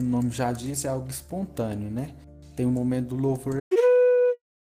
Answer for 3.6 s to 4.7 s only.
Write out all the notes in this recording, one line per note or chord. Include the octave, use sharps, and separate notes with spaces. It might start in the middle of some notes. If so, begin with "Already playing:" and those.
F#4
A#4
B4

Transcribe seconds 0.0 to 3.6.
nome já diz, é algo espontâneo, né? Tem um momento do louvor